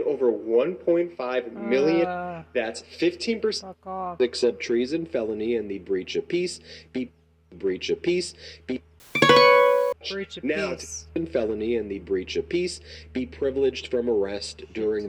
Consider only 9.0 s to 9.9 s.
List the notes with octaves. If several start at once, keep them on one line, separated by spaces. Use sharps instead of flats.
D6
C#5
B4
C#6